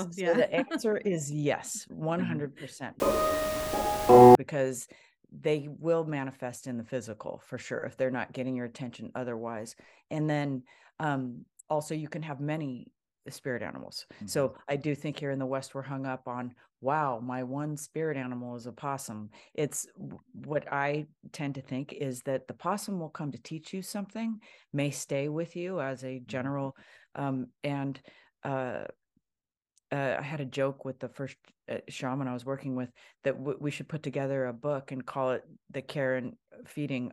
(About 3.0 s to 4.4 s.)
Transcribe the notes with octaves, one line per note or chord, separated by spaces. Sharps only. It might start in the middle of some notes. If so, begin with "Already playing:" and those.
D#5
G#5
B2